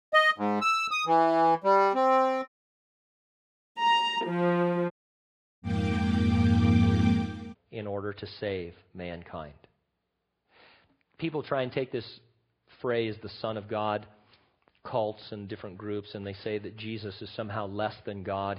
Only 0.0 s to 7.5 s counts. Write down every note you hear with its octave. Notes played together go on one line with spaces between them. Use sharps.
D#5
G#2
E6
D#6
E3
G3
C4
A#5
F3
F2 G#2 A#3 G5 D6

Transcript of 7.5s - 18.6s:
in order to save mankind. People try and take this phrase, the Son of God, cults and different groups, and they say that Jesus is somehow less than God.